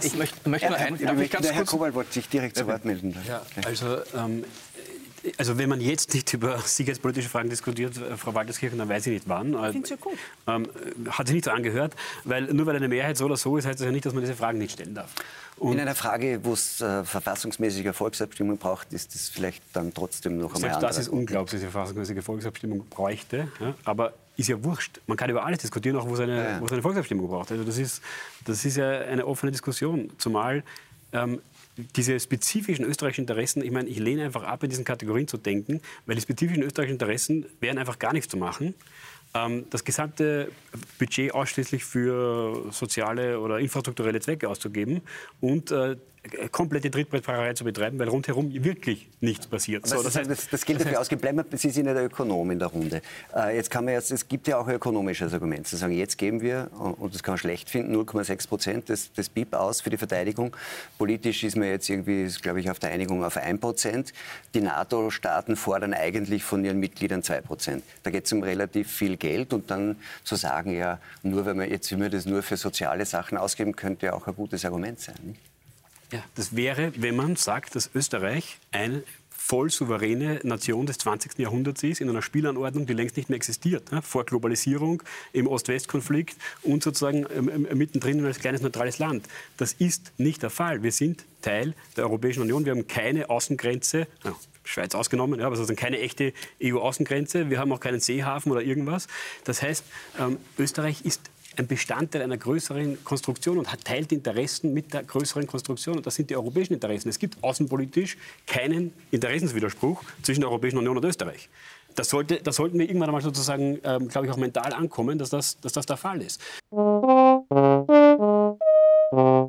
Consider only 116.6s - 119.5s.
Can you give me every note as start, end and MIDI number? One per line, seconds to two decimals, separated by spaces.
116.74 116.97 56
117.03 117.33 60
117.51 117.77 49
117.90 118.11 62
118.19 118.47 56
118.61 119.07 75
119.12 119.40 48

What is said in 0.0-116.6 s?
Ich, ich, ich möchte, möchte nur ein, darf ich ganz der Herr Kowal wollte sich direkt zu Wort melden. Ja, also ähm, also wenn man jetzt nicht über sicherheitspolitische Fragen diskutiert, äh, Frau Walterskirchen, dann weiß ich nicht wann. Ich finde es ja gut. Ähm, hat sich nicht so angehört, weil nur weil eine Mehrheit so oder so ist, heißt das ja nicht, dass man diese Fragen nicht stellen darf. Und In einer Frage, wo es äh, verfassungsmäßige Volksabstimmung braucht, ist das vielleicht dann trotzdem noch einmal Selbst das ist unglaublich, dass es eine verfassungsmäßige Volksabstimmung bräuchte. Ja? Aber ist ja wurscht. Man kann über alles diskutieren, auch wo es eine, ja, ja. eine Volksabstimmung braucht. Also das ist, das ist ja eine offene Diskussion. Zumal ähm, diese spezifischen österreichischen Interessen, ich meine, ich lehne einfach ab, in diesen Kategorien zu denken, weil die spezifischen österreichischen Interessen wären einfach gar nichts zu machen. Ähm, das gesamte Budget ausschließlich für soziale oder infrastrukturelle Zwecke auszugeben und äh, komplette Trittbrettfahrerei zu betreiben, weil rundherum wirklich nichts passiert. So, das, heißt, das, das gilt dafür ausgeblendet, Sie sind ja der Ökonom in der Runde. Äh, jetzt kann man jetzt, es gibt ja auch ein ökonomisches Argument, zu sagen, jetzt geben wir, und das kann man schlecht finden, 0,6 Prozent des, des BIP aus für die Verteidigung. Politisch ist man jetzt irgendwie, glaube ich, auf der Einigung auf 1 Prozent. Die NATO-Staaten fordern eigentlich von ihren Mitgliedern 2 Prozent. Da geht es um relativ viel Geld und dann zu sagen, ja, nur wenn wir jetzt immer das nur für soziale Sachen ausgeben, könnte ja auch ein gutes Argument sein. Nicht? Ja, das wäre, wenn man sagt, dass Österreich ein voll souveräne Nation des 20. Jahrhunderts ist, in einer Spielanordnung, die längst nicht mehr existiert, vor Globalisierung, im Ost-West-Konflikt und sozusagen ähm, ähm, mittendrin als kleines neutrales Land. Das ist nicht der Fall. Wir sind Teil der Europäischen Union. Wir haben keine Außengrenze. Schweiz ausgenommen, ja, aber sozusagen keine echte EU-Außengrenze. Wir haben auch keinen Seehafen oder irgendwas. Das heißt, ähm, Österreich ist ein Bestandteil einer größeren Konstruktion und hat teilt Interessen mit der größeren Konstruktion. Und das sind die europäischen Interessen. Es gibt außenpolitisch keinen Interessenswiderspruch zwischen der Europäischen Union und Österreich. Das, sollte, das sollten wir irgendwann einmal sozusagen, ähm, glaube ich, auch mental ankommen, dass das, dass das der Fall ist.